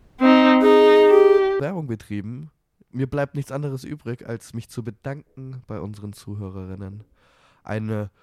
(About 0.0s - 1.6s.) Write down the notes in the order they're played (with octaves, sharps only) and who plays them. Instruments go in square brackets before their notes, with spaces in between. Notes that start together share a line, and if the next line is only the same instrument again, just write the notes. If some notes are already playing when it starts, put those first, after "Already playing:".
[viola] C4 D#4
[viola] D#4 [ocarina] G#4
[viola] G4